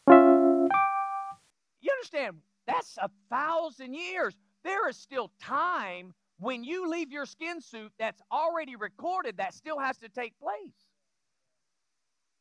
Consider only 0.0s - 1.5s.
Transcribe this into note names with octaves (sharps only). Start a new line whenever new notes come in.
C#4 F4 E5
G5 D6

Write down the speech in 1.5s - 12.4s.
You understand? That's a thousand years. There is still time when you leave your skin suit that's already recorded that still has to take place.